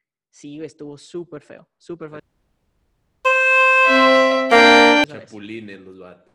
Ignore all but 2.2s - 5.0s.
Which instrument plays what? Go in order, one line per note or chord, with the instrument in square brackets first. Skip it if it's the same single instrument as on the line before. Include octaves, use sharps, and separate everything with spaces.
[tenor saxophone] C5
[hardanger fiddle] C4 E5
[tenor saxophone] A#3 [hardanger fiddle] D4 G5